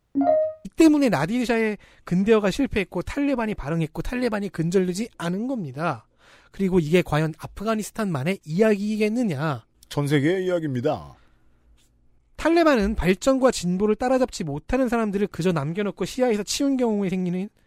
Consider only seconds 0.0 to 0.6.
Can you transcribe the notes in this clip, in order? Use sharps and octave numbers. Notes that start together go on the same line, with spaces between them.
C#4
F5
D#5